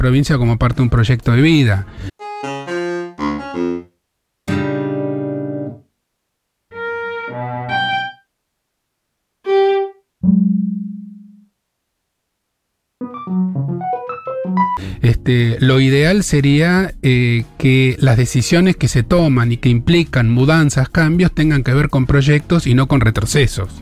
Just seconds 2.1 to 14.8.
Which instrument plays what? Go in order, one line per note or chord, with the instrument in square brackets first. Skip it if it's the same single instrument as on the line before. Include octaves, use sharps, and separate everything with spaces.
[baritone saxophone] G#4
C#3
F3
D2
C#4
F2
[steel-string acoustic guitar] A#2 C#3 G3 D4 D#4
[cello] A#4
B2
G5
[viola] G4
[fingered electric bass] F#3 G#3
[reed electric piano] B3
D6
F#3
C#3
F3
F#5
B4
E6
C5
F#3
B5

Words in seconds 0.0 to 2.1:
provincia como parte de un proyecto de vida.